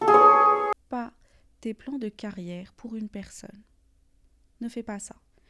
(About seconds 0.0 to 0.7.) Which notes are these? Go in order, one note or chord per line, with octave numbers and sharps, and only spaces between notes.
A4
G#4
C#5